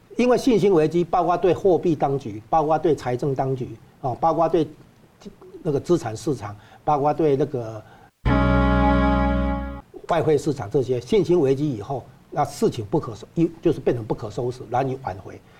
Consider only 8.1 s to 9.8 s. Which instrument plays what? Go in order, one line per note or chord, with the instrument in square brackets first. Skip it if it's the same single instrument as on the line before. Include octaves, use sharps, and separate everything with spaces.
[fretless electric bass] B1 [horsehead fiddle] G#3 C#4